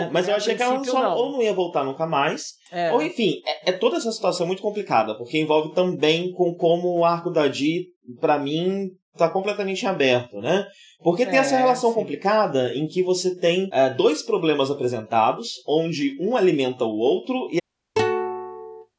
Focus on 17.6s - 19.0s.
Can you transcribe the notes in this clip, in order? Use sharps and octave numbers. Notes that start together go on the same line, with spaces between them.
F#4 A4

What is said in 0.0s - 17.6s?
Pouco, mas né? eu achei que ela só não. ou não ia voltar nunca mais, é. Ou enfim, é, é, toda essa situação muito complicada, porque envolve também com como o arco da Di, para mim, tá completamente aberto, né? Porque tem é, essa relação sim. complicada em que você tem é, dois problemas apresentados, onde um alimenta o outro e